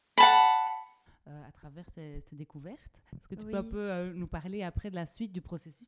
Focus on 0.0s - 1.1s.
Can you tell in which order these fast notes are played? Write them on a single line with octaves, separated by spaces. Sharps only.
B5 A5 F#5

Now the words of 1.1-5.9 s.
à travers ces, découvertes. Est-ce que tu peux un peu euh, nous parler après de la suite du processus